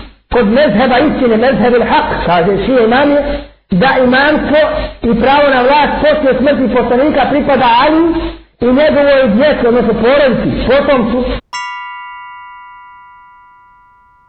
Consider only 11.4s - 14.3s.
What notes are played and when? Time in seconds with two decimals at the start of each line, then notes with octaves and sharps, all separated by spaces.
11.53 B5 D6 F6 B6 C#7 F7